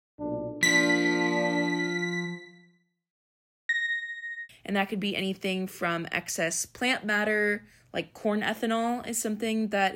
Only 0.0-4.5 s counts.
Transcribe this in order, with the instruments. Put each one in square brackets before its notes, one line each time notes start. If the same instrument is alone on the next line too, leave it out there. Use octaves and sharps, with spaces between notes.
[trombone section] B1 A#2 D4
[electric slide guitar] F3 [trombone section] A#3 D4 [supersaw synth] B6
[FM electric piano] A#6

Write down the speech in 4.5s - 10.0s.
and that could be anything from excess plant matter, like corn ethanol is something that